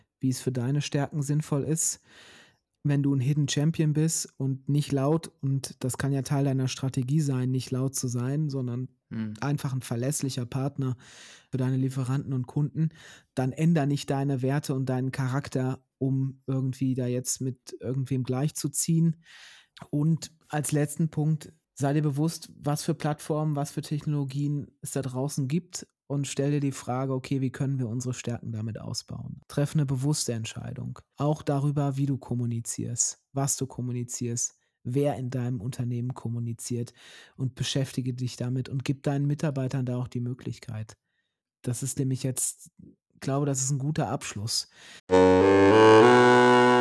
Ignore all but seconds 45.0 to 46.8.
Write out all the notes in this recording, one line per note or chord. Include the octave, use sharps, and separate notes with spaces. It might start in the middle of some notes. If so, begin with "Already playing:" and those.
F#2
G2
A2
B2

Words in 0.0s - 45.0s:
wie es für deine Stärken sinnvoll ist wenn du ein Hidden Champion bist und nicht laut, und das kann ja Teil deiner Strategie sein, nicht laut zu sein, sondern mhm. einfach ein verlässlicher Partner für deine Lieferanten und Kunden, dann änder nicht deine Werte und deinen Charakter, um irgendwie da jetzt mit irgendwem gleichzuziehen. Und als letzten Punkt, sei dir bewusst, was für Plattformen, was für Technologien es da draußen gibt und stell dir die Frage, okay, wie können wir unsere Stärken damit ausbauen? Treff eine bewusste Entscheidung. Auch darüber, wie du kommunizierst, was du kommunizierst, wer in deinem Unternehmen kommuniziert und beschäftige dich damit und gib deinen Mitarbeitern da auch die Möglichkeit. Das ist nämlich jetzt, glaube, das ist ein guter Abschluss,